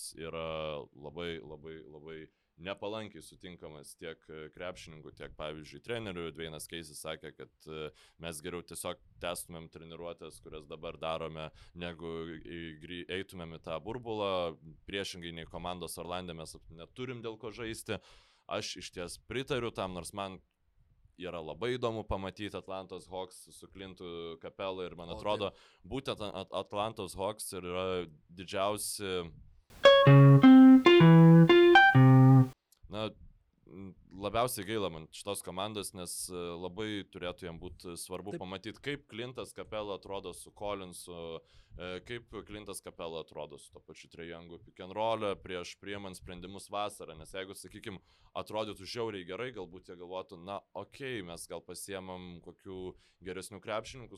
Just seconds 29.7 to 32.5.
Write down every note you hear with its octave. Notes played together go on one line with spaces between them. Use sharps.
C#5
C#3
C4
F4
E3
F4
G5
C3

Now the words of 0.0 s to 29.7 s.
yra labai, labai, labai nepalankiai sutinkamas tiek krepšininkų, tiek pavyzdžiui trenerių. Dvienas Keisis sakė, kad e, mes geriau tiesiog testumėm treniruotės, kurias dabar darome, negu eitumėm į tą burbulą. Priešingai nei komandos Orlandė mes neturim dėl ko žaisti. Aš iš ties pritariu tam, nors man yra labai įdomu pamatyti Atlantos Hawks su Klintu Kapelu ir man atrodo, būtent Atlantos Hawks yra didžiausi,